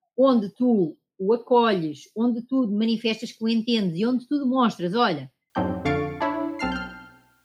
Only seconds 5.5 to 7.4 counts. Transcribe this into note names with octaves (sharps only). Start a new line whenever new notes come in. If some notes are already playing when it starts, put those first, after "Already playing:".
F2 G#2 F#3 C4 D4 G6
F2 D3 F5 C#6 A6 D7
D4 E4 C#5
B1 C4 A5 F6 C7
F6 G6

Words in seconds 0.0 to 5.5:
onde tu o acolhes, onde tu manifestas que o entendes e onde tu demonstras, olha,